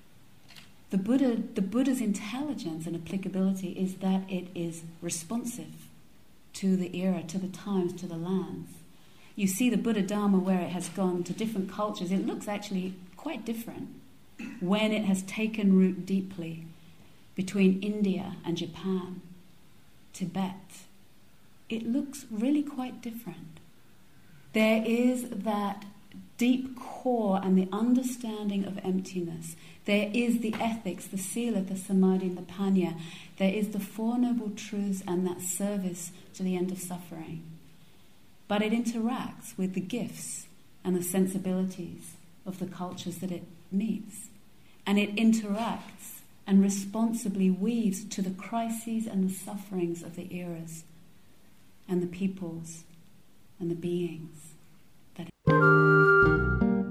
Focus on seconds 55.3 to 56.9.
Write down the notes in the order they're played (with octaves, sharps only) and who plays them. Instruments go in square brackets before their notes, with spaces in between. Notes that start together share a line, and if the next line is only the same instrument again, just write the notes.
[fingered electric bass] D#3 C4 D4 [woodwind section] G#4 A#4 C5
[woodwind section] G4 F6
[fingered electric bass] A#1 D#3
B1
G3 A#3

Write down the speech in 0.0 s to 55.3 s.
The, Buddha, the Buddha's intelligence and applicability is that it is responsive to the era, to the times, to the lands. You see the Buddha Dharma where it has gone to different cultures, it looks actually quite different when it has taken root deeply between India and Japan, Tibet. It looks really quite different. There is that deep core and the understanding of emptiness. There is the ethics, the sila, the samadhi, and the panya. There is the Four Noble Truths and that service to the end of suffering. But it interacts with the gifts and the sensibilities of the cultures that it meets. And it interacts and responsibly weaves to the crises and the sufferings of the eras and the peoples and the beings that